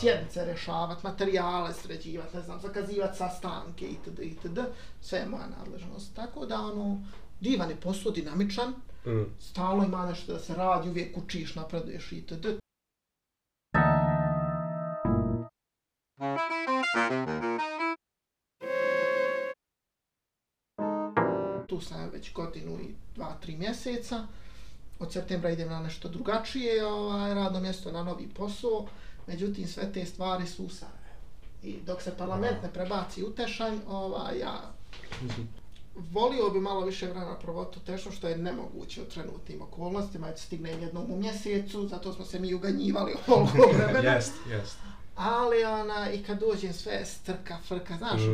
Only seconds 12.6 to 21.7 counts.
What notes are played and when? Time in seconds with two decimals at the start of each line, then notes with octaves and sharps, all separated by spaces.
13.74 D2 D3 E3 A#3 D#4 E5 F#5 A5
15.05 F#1 G2 A#2 A3 E4
16.19 C#3
16.36 E4
16.49 E4
16.66 C4
16.82 F5
16.94 A#2
17.08 C3
17.25 D#2
17.40 A#2
17.57 D#4
17.79 E4
18.64 C5 C#5
20.79 G#3 D#4 A4
21.17 A#1 F#2 B2 E3 F3 G3 A#3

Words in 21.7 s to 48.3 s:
Tu sam već godinu i dva, tri mjeseca. od septembra idem na nešto drugačije, ovaj, radno mjesto na novi posao, međutim sve te stvari su u Sarajevu. I dok se parlament ne prebaci u Tešanj, ovaj, ja volio bi malo više vremena provoti u Tešu, što je nemoguće u trenutnim okolnostima, jer stignem jednom u mjesecu, zato smo se mi uganjivali ovoliko vremena. Jest, jest. Ali ona, i kad dođem sve strka, frka, znaš, mm.